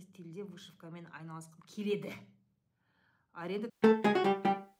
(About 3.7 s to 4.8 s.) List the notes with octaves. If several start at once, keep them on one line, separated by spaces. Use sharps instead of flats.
A3 A4
G#3 G#4
F#4
G3 G4
G3 G4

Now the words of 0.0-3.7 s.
стильде вышивкамен айналысқым келеді. Аренда